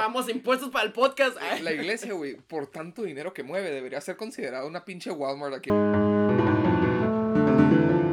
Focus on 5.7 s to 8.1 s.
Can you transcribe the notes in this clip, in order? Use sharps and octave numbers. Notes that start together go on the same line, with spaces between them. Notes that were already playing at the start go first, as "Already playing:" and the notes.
Already playing: G#2 G#3
G#2
B2
A2
G#2
F2
B2
A3
D3
C3
D3
E3
F3